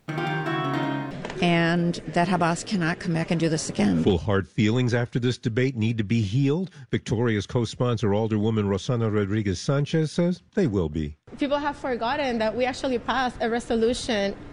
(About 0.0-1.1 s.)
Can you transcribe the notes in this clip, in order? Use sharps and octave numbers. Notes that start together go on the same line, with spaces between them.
D#3
F4 G4
D#3
C#2 E4 F#4
C#3
D#4 F4
C#2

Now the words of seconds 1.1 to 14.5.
and that Hamas cannot come back and do this again. Full hard feelings after this debate need to be healed. Victoria's co sponsor, Alderwoman Rossana Rodriguez Sanchez, says they will be. People have forgotten that we actually passed a resolution